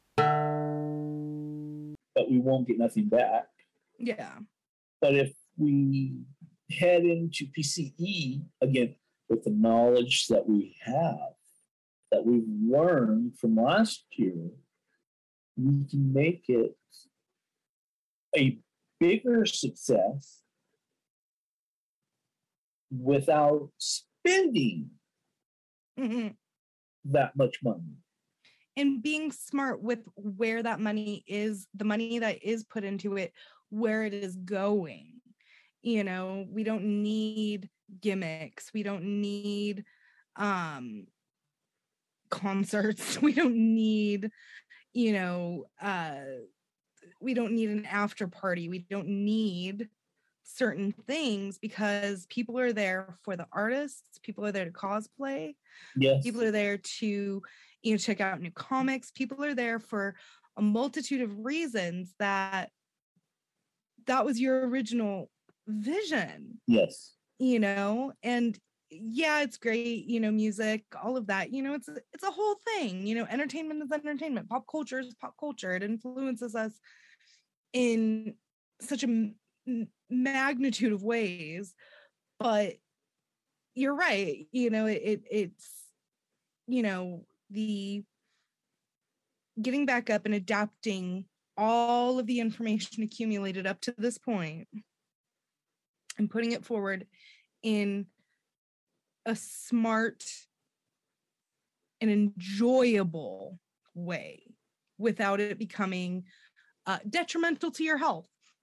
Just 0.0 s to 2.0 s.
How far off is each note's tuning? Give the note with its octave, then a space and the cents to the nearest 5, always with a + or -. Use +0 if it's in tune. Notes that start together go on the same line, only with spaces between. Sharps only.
D3 +35 E5 +10